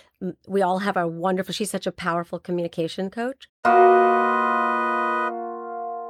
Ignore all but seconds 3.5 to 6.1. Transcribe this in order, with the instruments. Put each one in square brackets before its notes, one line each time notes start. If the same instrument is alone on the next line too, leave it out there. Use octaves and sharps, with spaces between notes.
[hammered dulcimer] A#3 F4 F#4 [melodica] B4 D#5